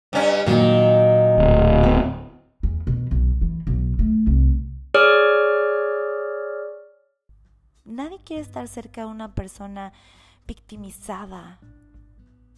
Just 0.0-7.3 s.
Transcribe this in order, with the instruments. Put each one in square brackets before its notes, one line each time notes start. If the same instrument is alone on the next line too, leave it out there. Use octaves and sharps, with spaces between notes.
[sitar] G2 C#4
[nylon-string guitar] A#2 F#3 [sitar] D#3
[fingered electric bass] D1
[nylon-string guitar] B3
[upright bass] E2
B2
B1
E3
B1
A3
C2
[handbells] G#4 C#5 D5 F6